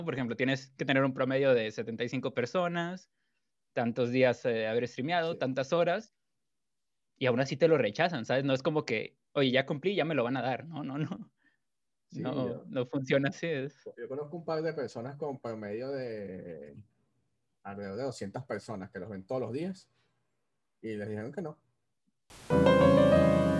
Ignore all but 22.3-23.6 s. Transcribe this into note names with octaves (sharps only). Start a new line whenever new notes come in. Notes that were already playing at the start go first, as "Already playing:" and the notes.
F2 C#3 E3 G3 B4
C5
F2 C#3 E3 G3 C#5
D5
F2 C#3 E3 G3 D#5
C#3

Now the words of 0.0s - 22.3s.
Por ejemplo, tienes que tener un promedio de 75 personas, tantos días eh, haber streameado, tantas horas, y aún así te lo rechazan, ¿sabes? No es como que, oye, ya cumplí, ya me lo van a dar, no, no, no. no, no funciona así. Yo conozco un par de personas con promedio de alrededor de 200 personas que los ven todos los días y les dijeron que no.